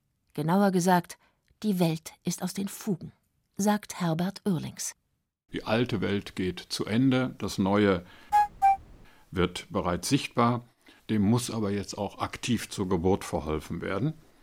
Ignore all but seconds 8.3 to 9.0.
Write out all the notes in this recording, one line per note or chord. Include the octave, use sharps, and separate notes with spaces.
G#5
G5